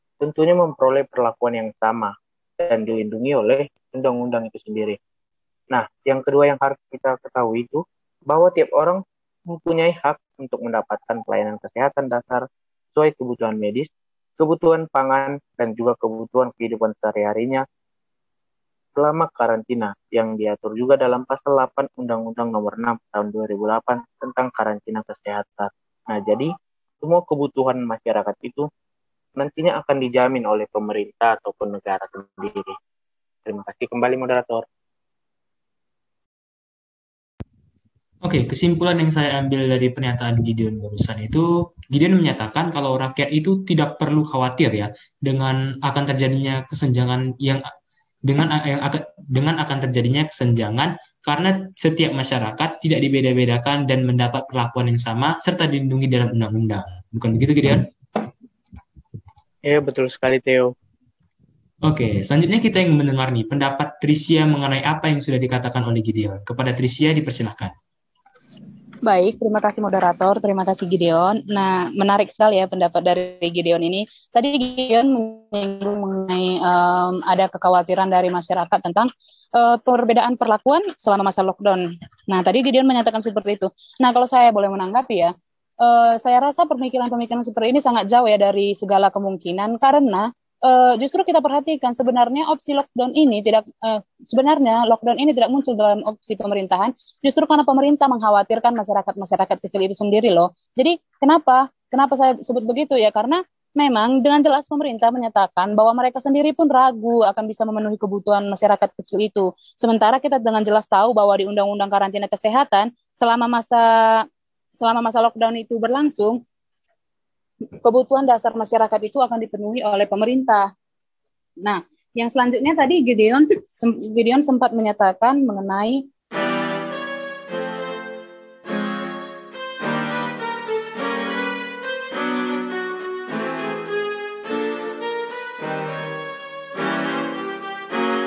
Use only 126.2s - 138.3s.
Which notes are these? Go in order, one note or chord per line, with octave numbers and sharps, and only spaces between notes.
E3 G3 B3 D4 D5
C#5
F3 A3 C4 C5
C5
F3 G#3 C4 C#5
C5
D#3 G3 A#3 D4
B4
A#4
A4
G3 A#3 C#4 A#4
B4
C5
F#3 B3 D4
F#4
F#4
E3 A3 C4
G#4
G#4
F3 A#3 D4 A4
A#4
B4
D#3 G3 C4
C#5
E3 G3 A#3 C#4
C5
G4
G4
F#3 A#3 C#4 G#4